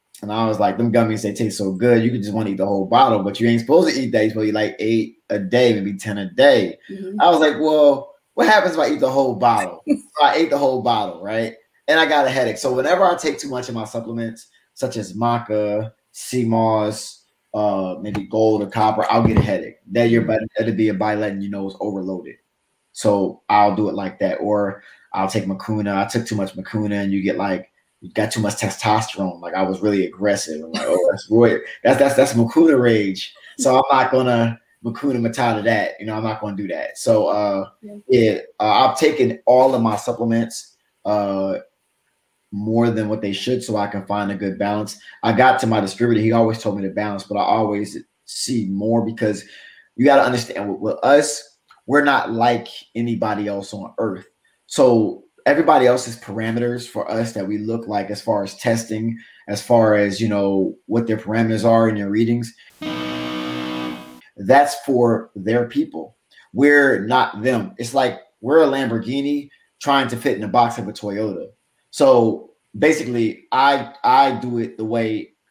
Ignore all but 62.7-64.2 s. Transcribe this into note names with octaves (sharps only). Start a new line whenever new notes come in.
B3 D#4